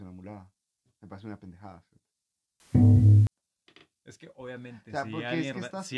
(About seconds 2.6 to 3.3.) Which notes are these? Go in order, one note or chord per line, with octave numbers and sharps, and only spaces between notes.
G#2 B3
G#2